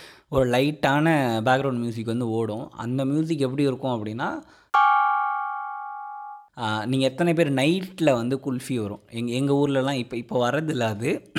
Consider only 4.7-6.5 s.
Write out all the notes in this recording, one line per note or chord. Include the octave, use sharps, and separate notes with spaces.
G5 G#5 C#6 D6 F6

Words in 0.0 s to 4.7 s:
ஒரு லைட்டான பேக்ரவுண்ட் மியூசிக் வந்து ஓடும். அந்த மியூசிக் எப்படி இருக்கும் அப்படின்னா